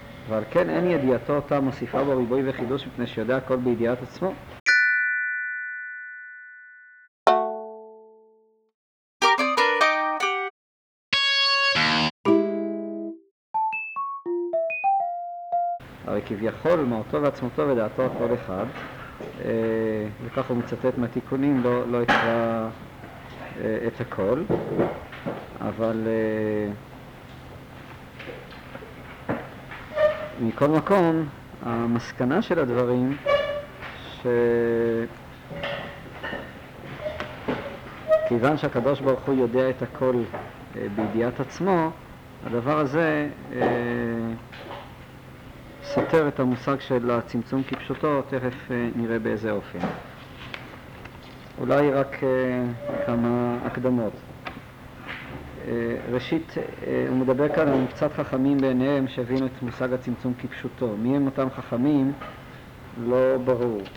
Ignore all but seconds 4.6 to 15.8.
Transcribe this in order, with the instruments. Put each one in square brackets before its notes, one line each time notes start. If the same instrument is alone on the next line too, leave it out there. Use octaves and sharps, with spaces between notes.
[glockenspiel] F#6 A6 B6 D7
[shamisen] A3 F#4
[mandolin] G4 A#4 D6
C4 D5 G#5 D#6
D4 A#4 B4
D#4 D#5 G5 D6
G4 F#5
[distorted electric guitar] C#5
D#2
[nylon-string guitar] G#3 E4 [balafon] G4 B5
[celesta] A5
E7
C#6
F4
E5
D#7
G5
F5
F5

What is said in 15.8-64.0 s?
הרי כביכול מהותו ועצמותו ודעתו הכל אחד. אה, וכך הוא מצטט מהתיקונים לא, לא אקרא אה, את הכל. אבל אה, מכל מקום המסקנה של הדברים שכיוון שהקדוש ברוך הוא יודע את הכל בידיעת עצמו, הדבר הזה אה, סותר את המושג של הצמצום כפשוטו, תכף אה, נראה באיזה אופן. אולי רק כמה הקדמות. ראשית, הוא מדבר כאן על קצת חכמים בעיניהם שהבינו את מושג הצמצום כפשוטו. מי הם אותם חכמים? לא ברור.